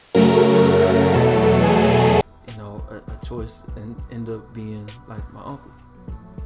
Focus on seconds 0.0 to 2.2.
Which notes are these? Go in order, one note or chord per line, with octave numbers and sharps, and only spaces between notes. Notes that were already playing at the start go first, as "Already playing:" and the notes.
F#2 C#3 F#3 A3 A#4
A#4
E2 B2 F#3 A3 A4
G#4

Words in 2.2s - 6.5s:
you know, a, a choice and end up being like my uncle.